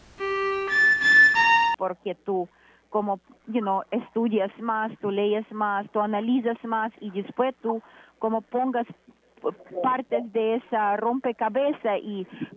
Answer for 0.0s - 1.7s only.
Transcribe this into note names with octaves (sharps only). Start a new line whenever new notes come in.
G4
A6
A6
A#5